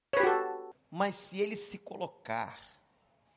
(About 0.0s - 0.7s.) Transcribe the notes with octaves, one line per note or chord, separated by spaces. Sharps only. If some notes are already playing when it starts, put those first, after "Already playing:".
F#4 G4 A4 B4 C#5